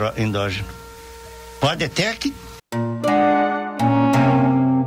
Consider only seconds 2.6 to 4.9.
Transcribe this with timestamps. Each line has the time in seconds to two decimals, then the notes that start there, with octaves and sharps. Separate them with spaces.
2.72 A#2
3.04 G#3 D4 D5 F#5
3.79 A#2 C#4
4.13 F#2 C3 A#3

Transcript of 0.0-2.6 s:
endógeno. Pode até que